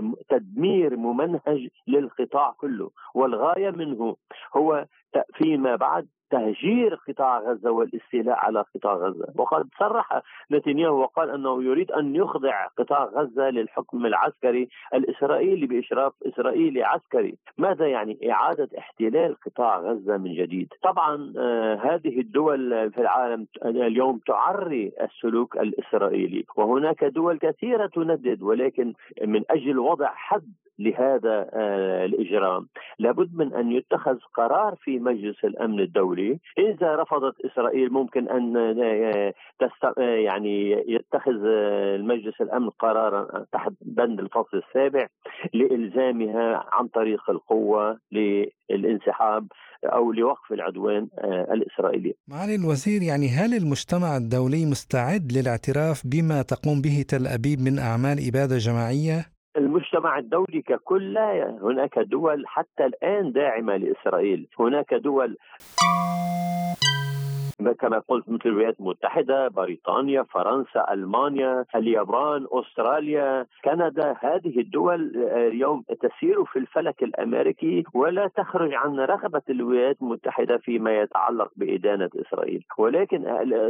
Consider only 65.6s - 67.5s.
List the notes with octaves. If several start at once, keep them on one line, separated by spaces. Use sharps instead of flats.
F3 F5 B5 C#6 D6
C#3 B5 G6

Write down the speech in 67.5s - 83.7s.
كما قلت مثل الولايات المتحدة، بريطانيا، فرنسا، ألمانيا، اليابان، أستراليا، كندا، هذه الدول اليوم تسير في الفلك الأمريكي ولا تخرج عن رغبة الولايات المتحدة فيما يتعلق بإدانة إسرائيل، ولكن